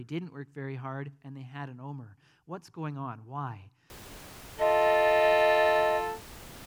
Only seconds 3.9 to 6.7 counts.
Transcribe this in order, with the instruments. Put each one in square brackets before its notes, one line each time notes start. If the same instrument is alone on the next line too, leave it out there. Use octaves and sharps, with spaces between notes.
[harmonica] F4 A4 [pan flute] D#5